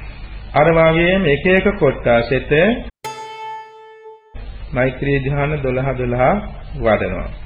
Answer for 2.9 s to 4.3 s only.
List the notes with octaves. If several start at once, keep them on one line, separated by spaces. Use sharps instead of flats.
A4